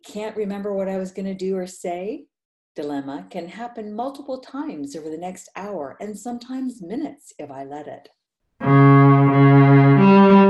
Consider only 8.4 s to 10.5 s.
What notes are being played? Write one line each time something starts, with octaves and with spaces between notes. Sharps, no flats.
C#3
C#3
G3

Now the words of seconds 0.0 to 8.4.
can't remember what I was going to do or say dilemma can happen multiple times over the next hour and sometimes minutes if I let it.